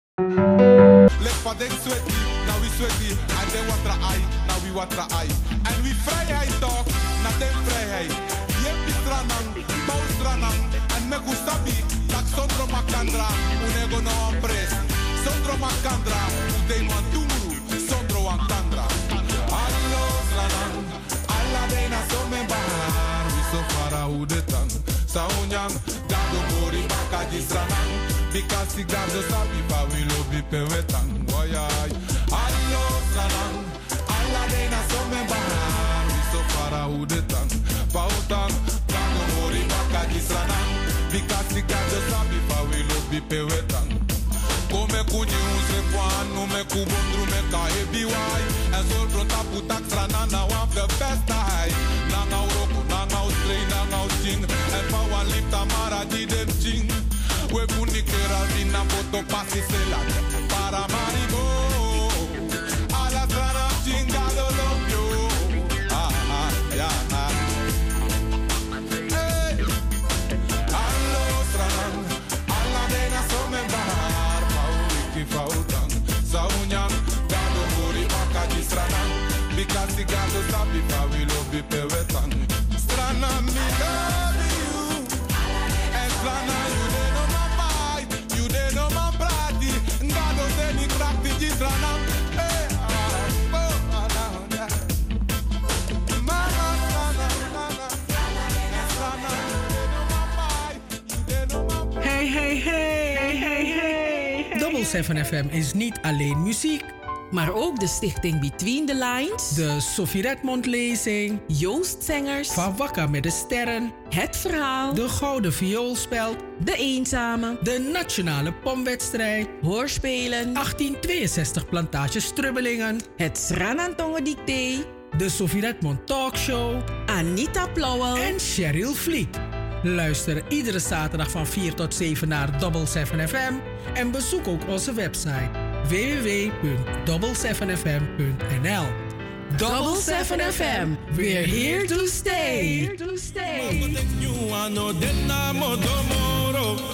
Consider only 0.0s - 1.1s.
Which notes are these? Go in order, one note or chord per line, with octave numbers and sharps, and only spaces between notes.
F#3
G2
B3
G2